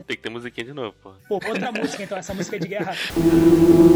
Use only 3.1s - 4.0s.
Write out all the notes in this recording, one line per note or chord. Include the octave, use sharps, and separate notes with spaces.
E3
F3
E3
F3
E3
F3
E3
F3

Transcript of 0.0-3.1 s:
Tem que ter musiquinha de novo, pô. Pô, outra música então, essa música de guerra